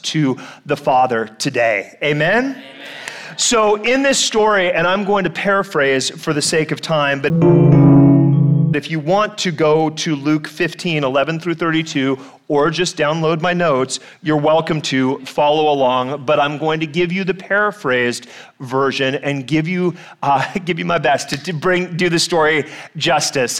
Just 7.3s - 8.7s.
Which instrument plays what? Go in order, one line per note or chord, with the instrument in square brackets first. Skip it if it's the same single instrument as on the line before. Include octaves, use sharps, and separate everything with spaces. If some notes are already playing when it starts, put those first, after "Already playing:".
Already playing: [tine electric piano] E3
C#3 D4 F4
F3 C#4 E4
C#3
E3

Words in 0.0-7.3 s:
to the Father today. Amen? Amen. So, in this story, and I'm going to paraphrase for the sake of time, but